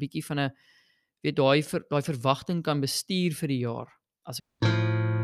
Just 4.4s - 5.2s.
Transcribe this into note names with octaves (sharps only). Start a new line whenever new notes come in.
A2 F3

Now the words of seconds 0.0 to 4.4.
bietjie van 'n weet daai daai verwagting kan bestuur vir die jaar. As